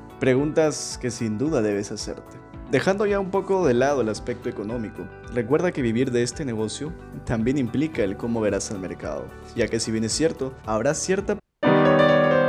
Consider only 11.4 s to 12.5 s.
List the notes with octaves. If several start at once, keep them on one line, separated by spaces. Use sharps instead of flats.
D#3 G3 B3 D#4 D5
C#5
D5
C#5
C#5
C5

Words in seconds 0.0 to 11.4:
Preguntas que sin duda debes hacerte. Dejando ya un poco de lado el aspecto económico, recuerda que vivir de este negocio también implica el cómo verás el mercado, ya que si bien es cierto, habrá cierta